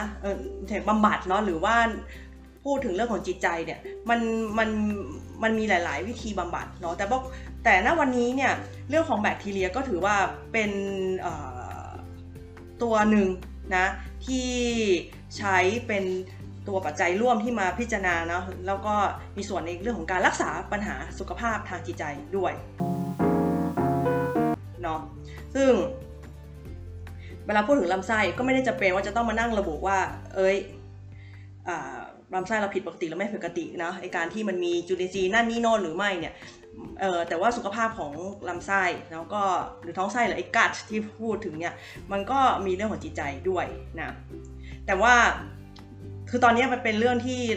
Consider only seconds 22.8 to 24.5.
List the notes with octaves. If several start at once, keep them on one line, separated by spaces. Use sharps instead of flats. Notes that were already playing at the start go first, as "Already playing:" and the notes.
Already playing: F#2 C#3 F3
F2 D#3 A#3 C#4 G#4
F2 C#3 F3
B4
D#3 A#3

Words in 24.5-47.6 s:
เนาะซึ่งเวลาพูดถึงลำไส้ก็ไม่ได้จะเป็นว่าจะต้องมานั่งระบุว่าเอ้ยลำไส้เราผิดปกติหรือไม่ปกตินะไอการที่มันมีจุลินทรีย์นั่นนี่โน่นหรือไม่เนี่ยแต่ว่าสุขภาพของลำไส้แล้วก็หรือท้องไส้หรือไอ้กัดที่พูดถึงเนี่ยมันก็มีเรื่องของจิตใจด้วยนะแต่ว่าคือตอนนี้มันเป็นเรื่องที่